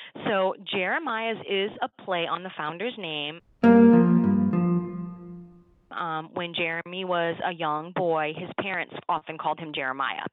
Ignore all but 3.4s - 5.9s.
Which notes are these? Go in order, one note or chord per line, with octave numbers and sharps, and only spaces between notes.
G2 A#3
F3
G2
F3